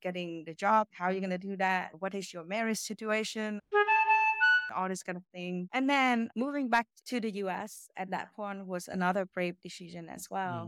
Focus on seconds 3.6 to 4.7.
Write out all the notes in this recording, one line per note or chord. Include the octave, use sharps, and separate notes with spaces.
G#4
A5
A5
F#6